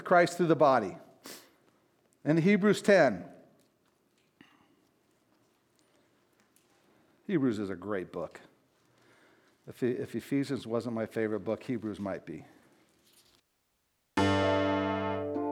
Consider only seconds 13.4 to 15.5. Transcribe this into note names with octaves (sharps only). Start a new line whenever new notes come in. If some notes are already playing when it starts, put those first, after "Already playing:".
G2 D3 G4
A4 E5
F3 D4 F4